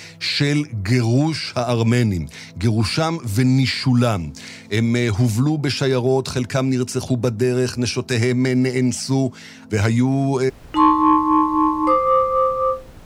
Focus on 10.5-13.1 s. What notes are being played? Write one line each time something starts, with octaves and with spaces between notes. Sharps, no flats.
D#4 A5 C6 C#6
C5 D6 D#6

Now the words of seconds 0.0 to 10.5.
של גירוש הארמנים, גירושם ונישולם. הם הובלו בשיירות, חלקם נרצחו בדרך, נשותיהם נאנסו, והיו